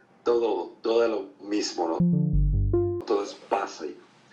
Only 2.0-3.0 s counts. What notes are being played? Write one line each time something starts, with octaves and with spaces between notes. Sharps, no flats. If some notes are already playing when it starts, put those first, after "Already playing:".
Already playing: F3
D3
G1
G2
F4